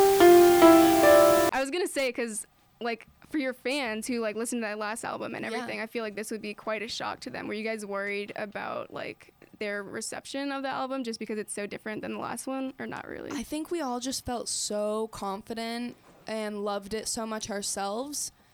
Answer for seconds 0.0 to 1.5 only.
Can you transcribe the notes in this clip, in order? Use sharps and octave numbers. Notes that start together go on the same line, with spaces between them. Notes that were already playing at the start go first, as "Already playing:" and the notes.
Already playing: G4
F4
E4
D5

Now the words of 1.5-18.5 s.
I was gonna say because like for your fans who like listened to that last album and Yeah. everything, I feel like this would be quite a shock to them. Were you guys worried about like their reception of the album just because it's so different than the last one, or not really? I think we all just felt so confident and loved it so much ourselves